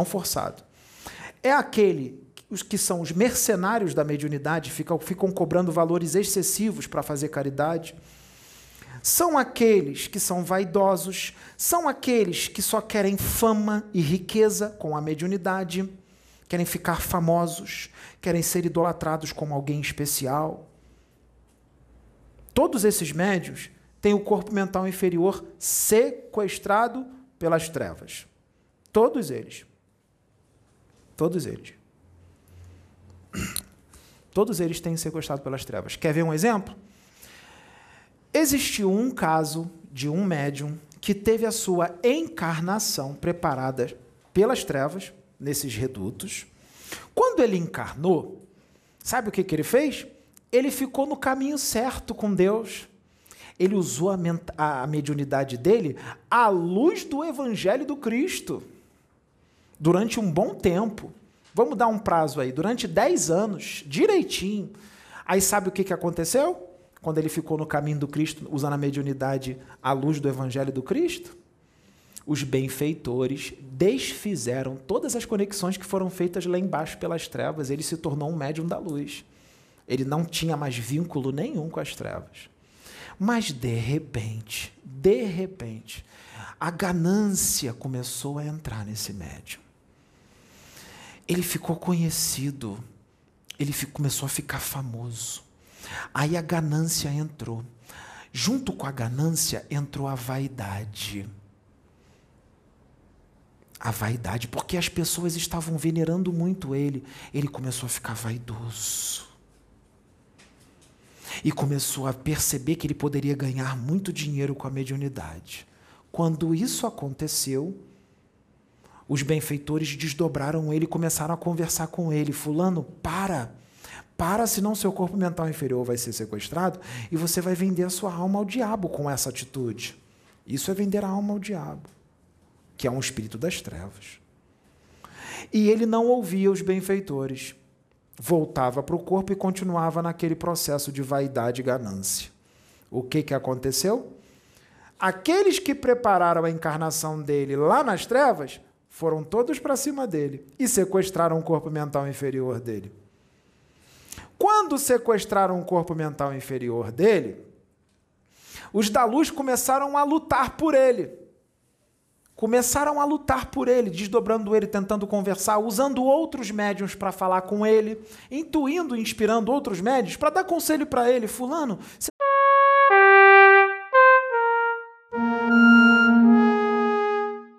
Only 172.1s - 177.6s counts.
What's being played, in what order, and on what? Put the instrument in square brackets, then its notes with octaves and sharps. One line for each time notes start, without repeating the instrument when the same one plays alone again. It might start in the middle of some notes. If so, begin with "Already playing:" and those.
[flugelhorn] C#5
G4
C5
A#4
[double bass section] A3 A#3 [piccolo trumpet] A#4
[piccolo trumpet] F6
G#4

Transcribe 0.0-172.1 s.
forçado. É aquele os que são os mercenários da mediunidade ficam, ficam cobrando valores excessivos para fazer caridade. São aqueles que são vaidosos, são aqueles que só querem fama e riqueza com a mediunidade, querem ficar famosos, querem ser idolatrados como alguém especial. Todos esses médios têm o corpo mental inferior sequestrado pelas trevas. Todos eles. Todos eles. Todos eles têm sequestrado pelas trevas. Quer ver um exemplo? Existiu um caso de um médium que teve a sua encarnação preparada pelas trevas, nesses redutos. Quando ele encarnou, sabe o que, que ele fez? Ele ficou no caminho certo com Deus. Ele usou a, a mediunidade dele à luz do Evangelho do Cristo durante um bom tempo. Vamos dar um prazo aí, durante 10 anos, direitinho. Aí sabe o que, que aconteceu? Quando ele ficou no caminho do Cristo, usando a mediunidade à luz do Evangelho do Cristo? Os benfeitores desfizeram todas as conexões que foram feitas lá embaixo pelas trevas. Ele se tornou um médium da luz. Ele não tinha mais vínculo nenhum com as trevas. Mas de repente, de repente, a ganância começou a entrar nesse médium ele ficou conhecido, ele começou a ficar famoso. Aí a ganância entrou. Junto com a ganância entrou a vaidade. A vaidade, porque as pessoas estavam venerando muito ele. Ele começou a ficar vaidoso. E começou a perceber que ele poderia ganhar muito dinheiro com a mediunidade. Quando isso aconteceu, Os benfeitores desdobraram ele e começaram a conversar com ele. Fulano, para! Para, senão seu corpo mental inferior vai ser sequestrado e você vai vender a sua alma ao diabo com essa atitude. Isso é vender a alma ao diabo, que é um espírito das trevas. E ele não ouvia os benfeitores. Voltava para o corpo e continuava naquele processo de vaidade e ganância. O que, que aconteceu? Aqueles que prepararam a encarnação dele lá nas trevas foram todos para cima dele e sequestraram o corpo mental inferior dele. Quando sequestraram o corpo mental inferior dele, os da luz começaram a lutar por ele começaram a lutar por ele, desdobrando ele, tentando conversar, usando outros médiums para falar com ele, intuindo, inspirando outros médiums para dar conselho para ele. Fulano, você